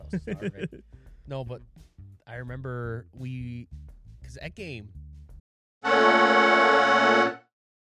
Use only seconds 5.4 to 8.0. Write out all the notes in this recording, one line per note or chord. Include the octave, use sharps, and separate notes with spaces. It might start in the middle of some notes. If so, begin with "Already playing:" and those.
A#2 A3 C#4 A4 F#5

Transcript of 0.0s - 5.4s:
I was starving. no, but I remember we because that game